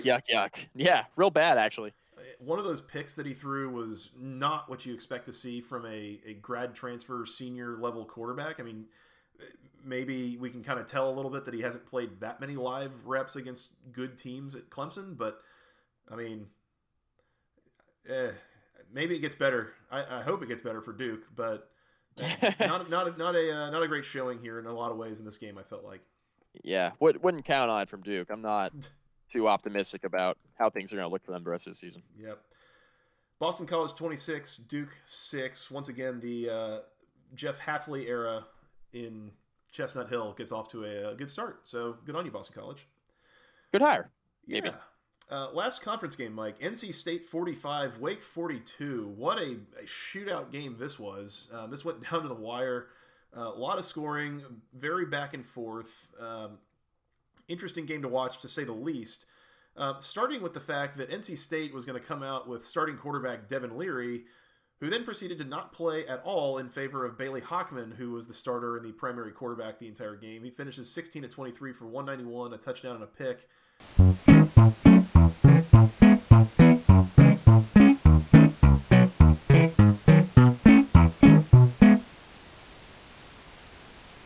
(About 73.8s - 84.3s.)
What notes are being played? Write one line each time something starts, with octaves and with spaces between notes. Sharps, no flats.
F#2
D#3 G#3 C#4
A2
F#3 A3 C#4
E2
C#3 E3
A2
G#3 B3
A2
E3 B3
F#2
C#3 E3 G#3
A2
G#3 C#4
D#2
D#3 A3 C#4
C#2
B2 F#3
D#2
C#3 E3
G#2
D#3 F#3
B2
A3 C#4
E2
D#3 G#3 C#4
B2
G#3 B3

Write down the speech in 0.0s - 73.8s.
yuck, yuck. Yeah, real bad actually. One of those picks that he threw was not what you expect to see from a, a grad transfer senior level quarterback. I mean, maybe we can kind of tell a little bit that he hasn't played that many live reps against good teams at Clemson, but I mean, eh, maybe it gets better. I, I, hope it gets better for Duke, but not not not a uh, not a great showing here in a lot of ways in this game. I felt like. Yeah, would, wouldn't count on it from Duke. I'm not too optimistic about how things are going to look for them the rest of the season. Yep. Boston College 26, Duke 6. Once again, the uh, Jeff Hafley era in Chestnut Hill gets off to a, a, good start. So good on you, Boston College. Good hire. Maybe. Yeah. Uh, last conference game, Mike. NC State 45, Wake 42. What a, a shootout game this was. Um, this went down to the wire. Uh, a lot of scoring, very back and forth. Um, interesting game to watch, to say the least. Uh, starting with the fact that NC State was going to come out with starting quarterback Devin Leary, who then proceeded to not play at all in favor of Bailey Hockman, who was the starter and the primary quarterback the entire game. He finishes 16 to 23 for 191, a touchdown and a pick.